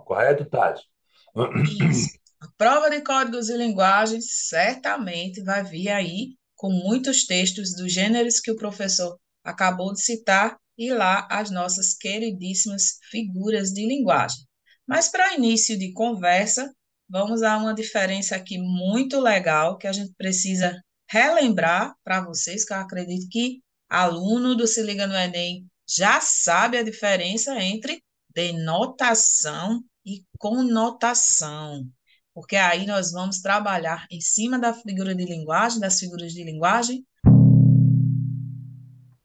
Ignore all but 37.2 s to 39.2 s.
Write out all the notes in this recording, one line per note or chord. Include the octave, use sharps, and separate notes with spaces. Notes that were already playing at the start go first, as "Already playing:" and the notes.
B2 D#3 G3 C4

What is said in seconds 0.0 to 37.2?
Correto, Tati? Isso. A prova de códigos e linguagens certamente vai vir aí com muitos textos dos gêneros que o professor acabou de citar e lá as nossas queridíssimas figuras de linguagem. Mas para início de conversa, vamos a uma diferença aqui muito legal que a gente precisa relembrar para vocês, que eu acredito que aluno do Se Liga no Enem já sabe a diferença entre denotação e conotação. Porque aí nós vamos trabalhar em cima da figura de linguagem, das figuras de linguagem,